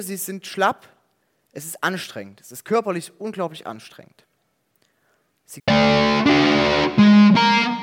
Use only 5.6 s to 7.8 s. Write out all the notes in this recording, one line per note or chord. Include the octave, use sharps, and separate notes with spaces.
A3 D5
D4 F#4
G#3
A#3 A#5